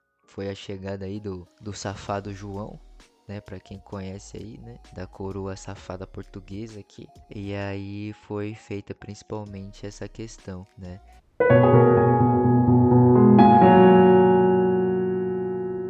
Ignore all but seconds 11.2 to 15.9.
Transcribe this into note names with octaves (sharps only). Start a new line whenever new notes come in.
B4
B2 C#5
G#4
B2 A#4
B2 G#5
B2
B2
B2
B2
G#3
A#2 G#5
F#3